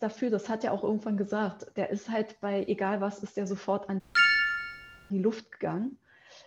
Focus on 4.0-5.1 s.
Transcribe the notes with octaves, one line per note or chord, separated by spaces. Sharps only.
F6 A6 C#7 F7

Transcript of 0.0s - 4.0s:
dafür. Das hat er auch irgendwann gesagt. Der ist halt bei egal was, ist der sofort an